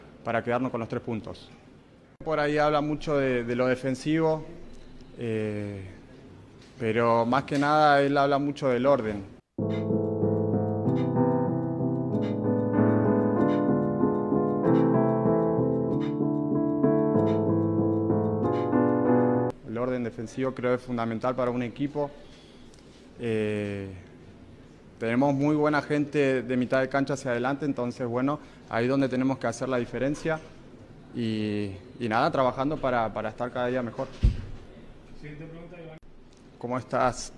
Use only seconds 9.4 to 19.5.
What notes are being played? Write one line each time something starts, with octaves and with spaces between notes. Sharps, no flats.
G#2 E3 A3
G#2 E3 A3
G#2 E3 A3
G#2 E3 A3
C3 E3 B3
C3 E3 B3
C3 E3 B3
C3 E3 B3
A2 G#3 B3 D4
A2 G#3 B3 D4
A2 G#3 B3 D4
A2 G#3 B3 D4
D3 G#3 B3 D4 F4
D3 G#3 B3 D4 F4
D3 G#3 B3 D4 F4
D3 G#3 B3 D4 F4
C3 E3 A3 C4 E4
C3 E3 A3 C4 E4
C3 E3 A3 C4 E4
C3 E3 A3 C4 E4
D3 A3 E4
D3 A3 E4
D3 A3 E4
D3 A3 E4
G#2 E3 A3 E4
G#2 E3 A3 E4
G#2 E3 A3 E4
G#2 E3 A3 E4
B2 B3 D4 F4 G#4
B2 B3 D4 F4 G#4
B2 B3 D4 F4 G#4
B2